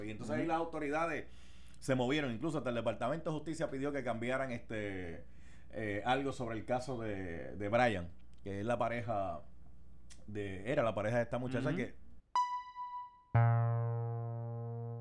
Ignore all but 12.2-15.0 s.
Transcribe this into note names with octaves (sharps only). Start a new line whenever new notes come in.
B5
A#2